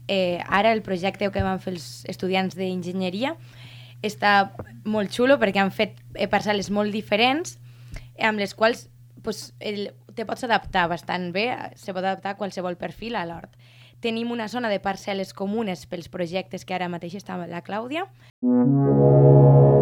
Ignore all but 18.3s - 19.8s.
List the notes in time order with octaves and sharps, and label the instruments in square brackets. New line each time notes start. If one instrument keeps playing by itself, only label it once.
[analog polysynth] B2
C#3
[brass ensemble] C#2 B2 G#3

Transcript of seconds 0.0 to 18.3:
Eh, ara el projecte que van fer els estudiants d'enginyeria està molt xulo perquè han fet eh, parcel·les molt diferents amb les quals pues, el, te pots adaptar bastant bé, se pot adaptar a qualsevol perfil a l'hort. Tenim una zona de parcel·les comunes pels projectes que ara mateix està la Clàudia.